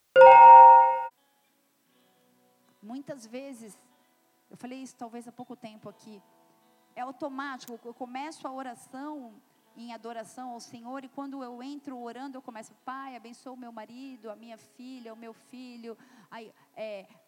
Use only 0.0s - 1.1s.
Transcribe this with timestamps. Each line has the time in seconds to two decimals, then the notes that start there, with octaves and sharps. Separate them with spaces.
0.16 C5
0.21 A#5
0.26 G5
0.32 A#5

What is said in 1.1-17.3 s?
Muitas vezes, eu falei isso talvez há pouco tempo aqui, é automático, eu começo a oração em adoração ao Senhor, e quando eu entro orando, eu começo, Pai, abençoa o meu marido, a minha filha, o meu filho. Aí, é,